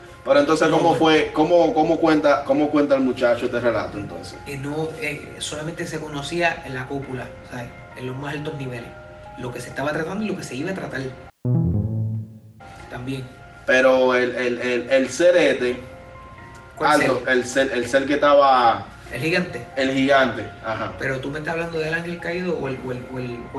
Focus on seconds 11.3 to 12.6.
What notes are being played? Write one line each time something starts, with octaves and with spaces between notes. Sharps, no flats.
B2
E3
F2
G#2
A2